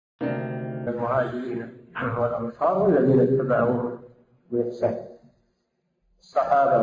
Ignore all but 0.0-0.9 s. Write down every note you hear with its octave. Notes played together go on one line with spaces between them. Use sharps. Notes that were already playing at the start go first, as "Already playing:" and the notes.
D2 C3 D#3 A#3 D4